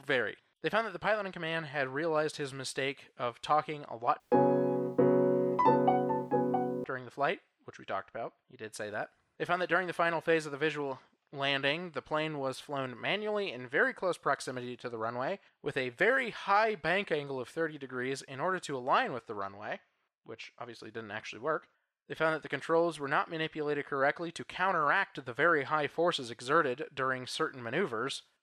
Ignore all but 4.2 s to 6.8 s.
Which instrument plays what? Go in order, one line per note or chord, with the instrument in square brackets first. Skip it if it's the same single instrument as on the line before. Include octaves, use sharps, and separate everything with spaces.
[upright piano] C#3 F#3 B3 G#5
C#3 F#3 B3
B5
C#3 F#3 B3 A5
F#5
A5
C#3 F#3 B3 G#5
F#5